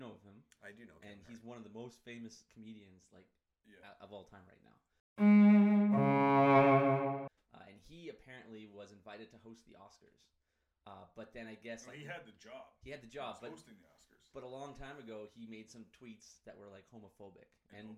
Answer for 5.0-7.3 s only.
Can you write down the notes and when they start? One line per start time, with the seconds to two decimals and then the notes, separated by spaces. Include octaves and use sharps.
5.19 G#3
5.95 C#3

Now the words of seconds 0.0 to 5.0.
know of him, I do know. and Kevin he's one of the most famous comedians like yeah. uh, of all time right now.